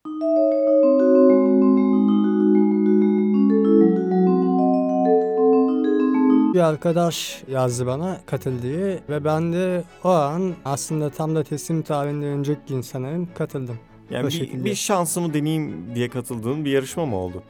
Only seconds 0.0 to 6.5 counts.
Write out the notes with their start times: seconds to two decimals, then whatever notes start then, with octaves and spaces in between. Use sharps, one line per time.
0.05 D#4
0.21 E5
0.36 C#5
0.52 C#5
0.67 D#4
0.83 C4
1.00 F#4
1.15 C4
1.30 G#3
1.46 C4
1.62 C4
1.77 G#3
1.93 D#4
2.08 D#4
2.24 F#4
2.40 D#4
2.55 G#3
2.71 G#3
2.86 F#4
3.02 G#3
3.18 G#3
3.34 C#4
3.50 A4
3.65 E4
3.81 F#3
3.96 F#4
4.11 F#3
4.27 C4
4.42 F#5
4.59 D#5
4.74 D#5
4.89 F#5
5.05 A4
5.22 A4
5.37 C4
5.53 C4
5.68 D#4
5.84 G#4
6.00 C4
6.14 A3
6.30 D#4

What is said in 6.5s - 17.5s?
Bir arkadaş yazdı bana katıl diye ve ben de o an aslında tam da teslim tarihinden önceki gün sanırım katıldım. Yani bir, şekilde. bir şansımı deneyeyim diye katıldığın bir yarışma mı oldu?